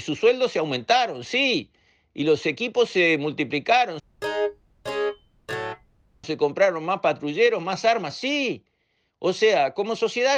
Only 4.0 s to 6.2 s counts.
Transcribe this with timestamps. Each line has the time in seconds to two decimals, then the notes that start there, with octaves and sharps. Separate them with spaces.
4.22 G#3 D#4 G#4
4.86 G#3 C#4 G#4
5.49 A2 F#3 A3